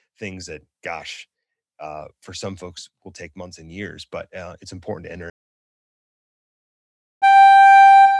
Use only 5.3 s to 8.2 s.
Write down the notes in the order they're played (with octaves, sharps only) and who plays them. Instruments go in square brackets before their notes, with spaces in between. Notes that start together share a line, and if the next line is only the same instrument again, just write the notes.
[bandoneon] G5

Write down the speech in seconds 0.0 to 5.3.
things that gosh uh, for some folks will take months and years but uh, it's important to enter